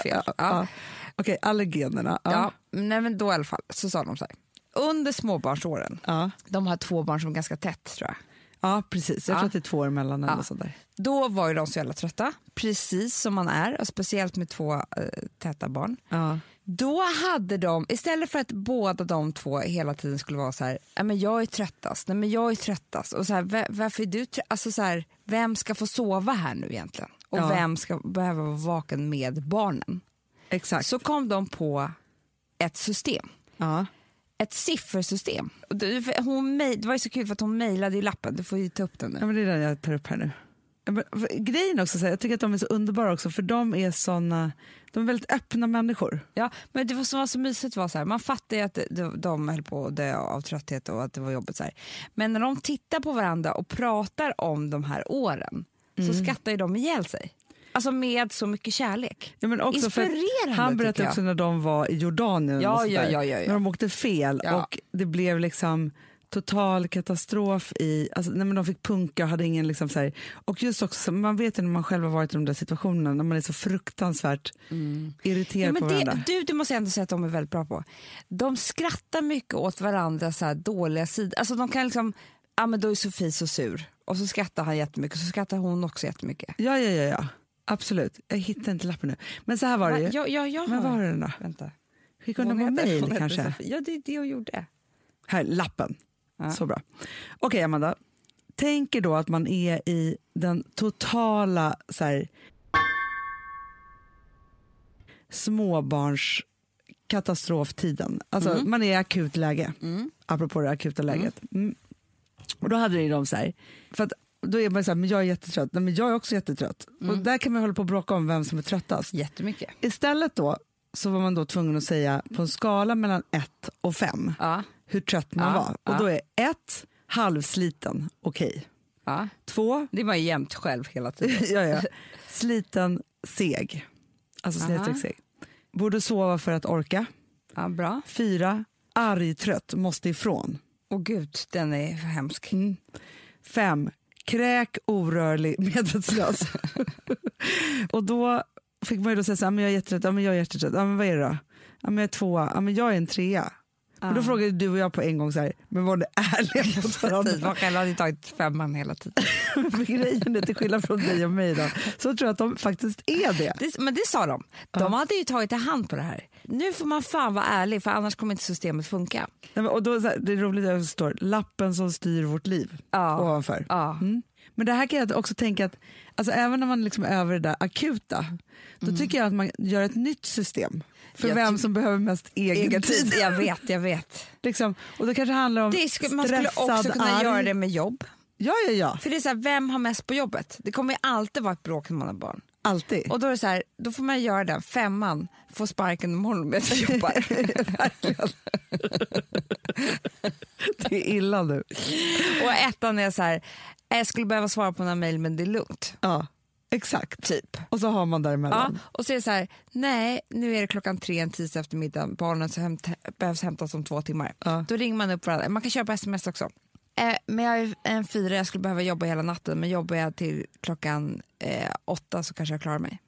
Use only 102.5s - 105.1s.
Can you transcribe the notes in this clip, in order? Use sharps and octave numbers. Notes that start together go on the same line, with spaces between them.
C#6 G6 A6 C7